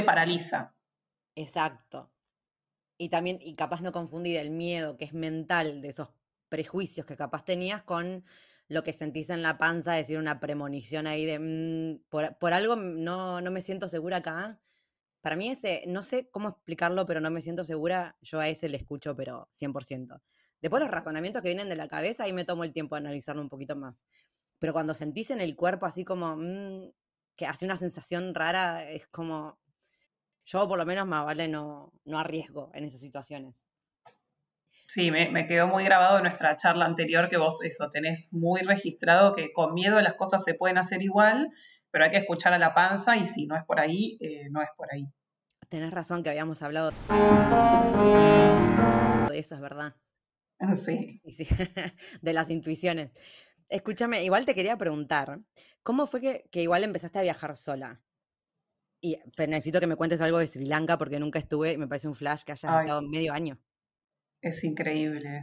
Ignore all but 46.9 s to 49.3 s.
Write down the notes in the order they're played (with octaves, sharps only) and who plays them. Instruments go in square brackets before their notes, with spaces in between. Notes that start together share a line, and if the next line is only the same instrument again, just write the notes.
[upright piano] D#2 [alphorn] G#3
[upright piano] C#3
[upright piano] C3 [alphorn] A#3
[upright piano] F#3
[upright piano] C3 [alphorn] G#3
[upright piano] D#3
C2
A#2
[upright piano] F1 [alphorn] A#3
[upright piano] D#2